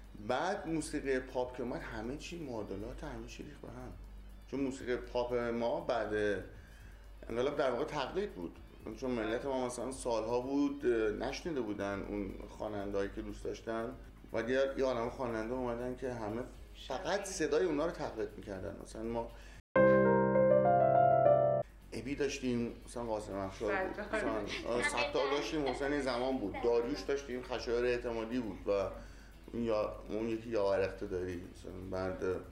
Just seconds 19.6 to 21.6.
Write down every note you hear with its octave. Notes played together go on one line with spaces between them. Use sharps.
C2 C3 G3 C5
A#4
C5
D5
F5
E5
F5
E5
D5